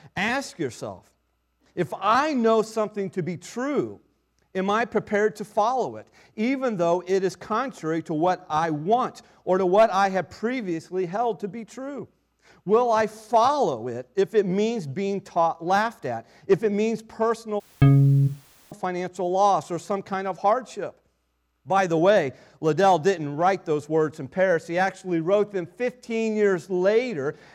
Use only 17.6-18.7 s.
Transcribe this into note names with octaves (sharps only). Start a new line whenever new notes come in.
C#3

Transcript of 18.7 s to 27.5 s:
financial loss or some kind of hardship? By the way, Liddell didn't write those words in Paris. He actually wrote them 15 years later